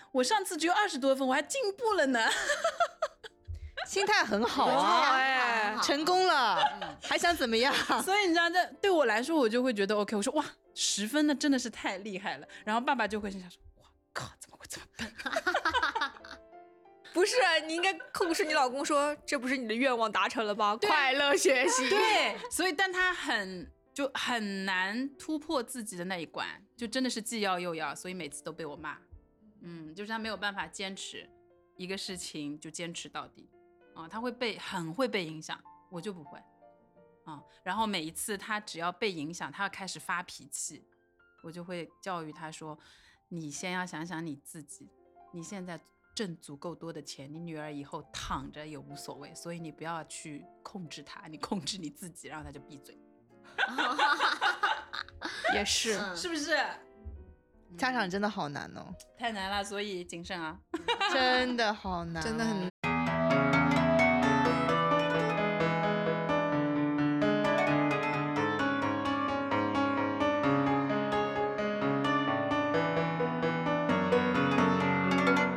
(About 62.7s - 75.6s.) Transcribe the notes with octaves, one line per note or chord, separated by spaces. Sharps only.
E2 G#4
E2 E4
C#3 C#4
E2 C#4
D4
E2 E4
E2 F#4
C#3 A4
E3 E5
E3 D5
D4
B4
B4
E3 A4
G#4
G#3
E3
G#3
E3
D4
D3
D3
D3
G#3
D4 E4
F#4
D3 G#4
D3 G#4
A4
D3 G#4
G#2 A4
C#4 B4
G#2 C#5
C#4 D5
C#4
G#2
C#4
G#2
D4
C#3
G#4
G#3
G#4 C#5
G#4
G#3
C#3
D4 D5
A2
D4
E3
E3
B3
E3
D4
F#2 C#5
B3 C#5
C#3 B4
G#4
F#2 A4
C#3 D4
F#3
C#4
D4
B3 C#4
D4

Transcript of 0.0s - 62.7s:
我上次只有二十多分，我还进步了呢。心态很好很好啊，成功了，嗯还想怎么样？所以你知道，这对我来说，我就会觉得 OK。我说哇，十分那真的是太厉害了。然后爸爸就会心想说，哇靠，怎么会这么笨？不是，你应该控制你老公说，这不是你的愿望达成了吧？快乐学习。对，所以但他很就很难突破自己的那一关，就真的是既要又要，所以每次都被我骂。嗯，就是他没有办法坚持一个事情就坚持到底，啊、他会被很会被影响，我就不会，啊、然后每一次他只要被影响，他要开始发脾气，我就会教育他说，你先要想想你自己，你现在挣足够多的钱，你女儿以后躺着也无所谓，所以你不要去控制她，你控制你自己，然后她就闭嘴，也是，嗯是不是？家长真的好难哦，太难了，所以谨慎啊。真的好难，真的很。